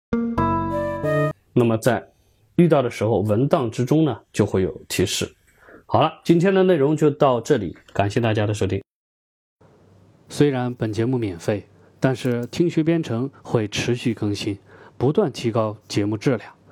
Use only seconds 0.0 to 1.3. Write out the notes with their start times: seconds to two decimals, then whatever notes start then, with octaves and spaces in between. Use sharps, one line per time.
0.13 A#3
0.38 F#1 A#3 E4
0.72 D5
1.03 D3 D#5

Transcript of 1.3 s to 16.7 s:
那么在遇到的时候，文档之中呢就会有提示。好了，今天的内容就到这里，感谢大家的收听。虽然本节目免费，但是听学编程会持续更新，不断提高节目质量。